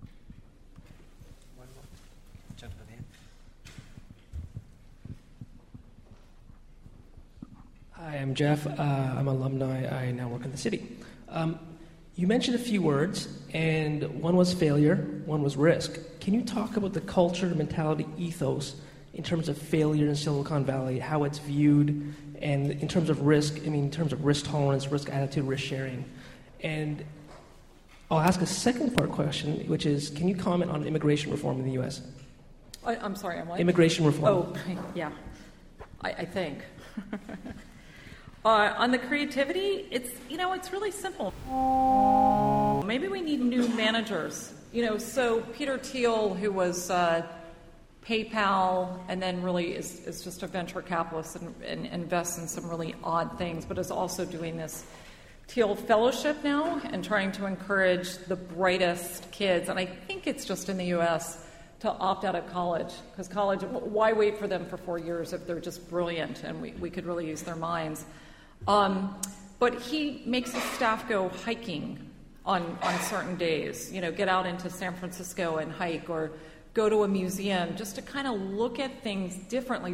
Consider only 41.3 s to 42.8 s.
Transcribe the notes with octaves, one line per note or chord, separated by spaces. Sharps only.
C4
G#3
C#3